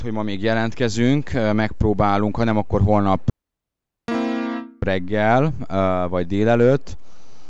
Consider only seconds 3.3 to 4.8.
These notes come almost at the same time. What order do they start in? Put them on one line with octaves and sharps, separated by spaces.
A#3 E4 C4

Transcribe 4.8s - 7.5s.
reggel, vagy délelőtt